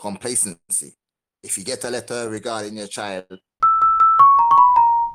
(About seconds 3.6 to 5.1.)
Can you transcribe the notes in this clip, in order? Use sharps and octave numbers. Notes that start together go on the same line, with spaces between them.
E6
E6
E6
C#6
A#5
C#6
B5
A#5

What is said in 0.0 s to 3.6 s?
complacency. If you get a letter regarding your child